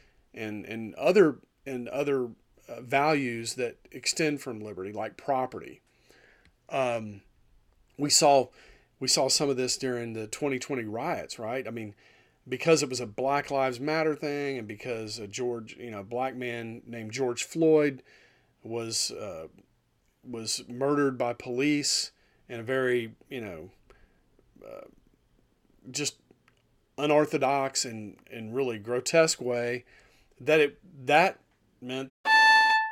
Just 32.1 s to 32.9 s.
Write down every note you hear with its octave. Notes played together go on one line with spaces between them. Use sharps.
A5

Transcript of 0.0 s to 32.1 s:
and and other and other uh, values that extend from liberty, like property. Um, we saw we saw some of this during the 2020 riots, right? I mean, because it was a Black Lives Matter thing, and because a George, you know, black man named George Floyd was uh, was murdered by police in a very, you know, uh, just unorthodox and, and really grotesque way, that it that meant